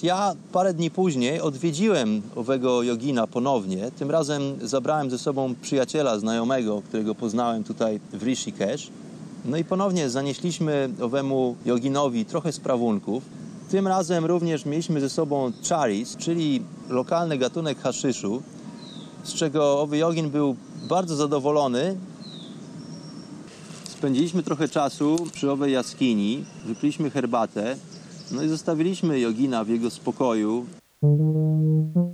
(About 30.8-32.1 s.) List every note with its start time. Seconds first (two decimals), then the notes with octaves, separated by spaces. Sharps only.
31.02 D3
31.19 D#3
31.34 D#3
31.95 F3